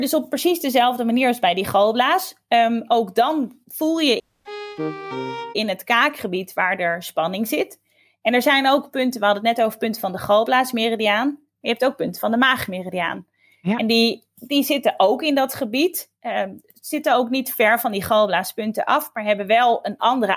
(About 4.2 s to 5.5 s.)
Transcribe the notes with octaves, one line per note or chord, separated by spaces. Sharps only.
G#4
D#3 G4
C3 A#4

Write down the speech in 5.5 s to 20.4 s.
in het kaakgebied waar er spanning zit. En er zijn ook punten, we hadden het net over punten van de galblaasmeridiaan. Je hebt ook punten van de maagmeridiaan. Ja. En die, die zitten ook in dat gebied. Um, zitten ook niet ver van die galblaaspunten af, maar hebben wel een andere